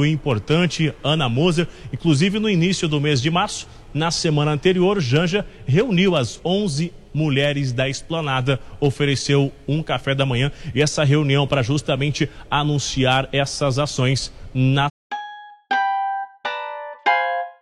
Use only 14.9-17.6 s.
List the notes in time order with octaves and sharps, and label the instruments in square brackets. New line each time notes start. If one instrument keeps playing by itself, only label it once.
[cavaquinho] G#5
G5 B5
B4 D5 A5 A#5
C5 F5 G#5 B5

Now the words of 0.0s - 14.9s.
importante. Ana Moser, inclusive no início do mês de março, na semana anterior, Janja reuniu as 11 Mulheres da Esplanada ofereceu um café da manhã e essa reunião para justamente anunciar essas ações na